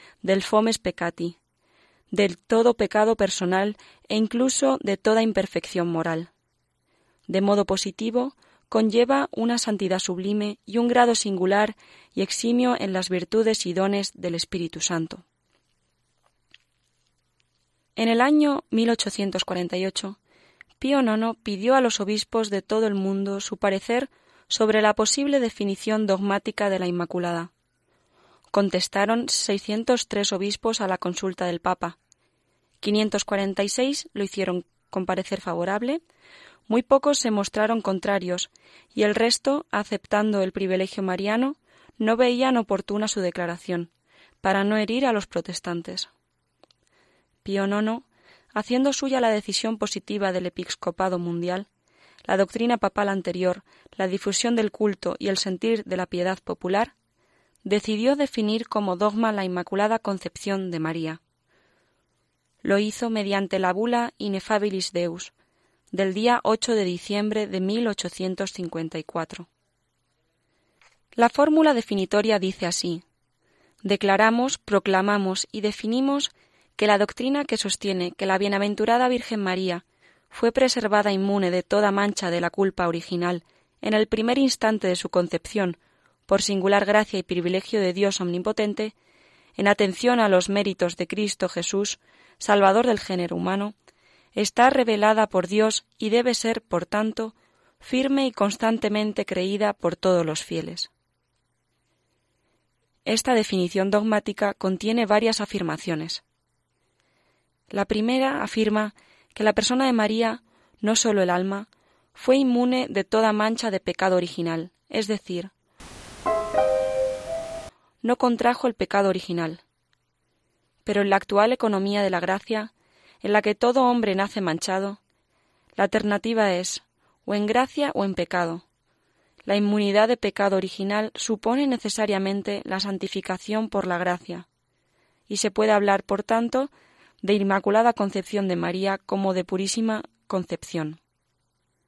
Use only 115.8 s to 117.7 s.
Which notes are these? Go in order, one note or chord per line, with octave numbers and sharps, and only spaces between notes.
G#4 E5 C6
C5 D#5 G5
E5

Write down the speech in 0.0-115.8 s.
del fomes peccati, del todo pecado personal e incluso de toda imperfección moral. De modo positivo, conlleva una santidad sublime y un grado singular y eximio en las virtudes y dones del Espíritu Santo. En el año 1848, Pío IX pidió a los obispos de todo el mundo su parecer sobre la posible definición dogmática de la Inmaculada. Contestaron 603 obispos a la consulta del Papa. 546 lo hicieron con parecer favorable, muy pocos se mostraron contrarios, y el resto, aceptando el privilegio mariano, no veían oportuna su declaración, para no herir a los protestantes. Pío IX, haciendo suya la decisión positiva del episcopado mundial, la doctrina papal anterior, la difusión del culto y el sentir de la piedad popular, decidió definir como dogma la Inmaculada Concepción de María. Lo hizo mediante la bula Inefabilis Deus, del día 8 de diciembre de 1854. La fórmula definitoria dice así Declaramos, proclamamos y definimos que la doctrina que sostiene que la bienaventurada Virgen María fue preservada inmune de toda mancha de la culpa original en el primer instante de su concepción, por singular gracia y privilegio de Dios omnipotente, en atención a los méritos de Cristo Jesús, Salvador del género humano, está revelada por Dios y debe ser, por tanto, firme y constantemente creída por todos los fieles. Esta definición dogmática contiene varias afirmaciones. La primera afirma que la persona de María, no sólo el alma, fue inmune de toda mancha de pecado original, es decir,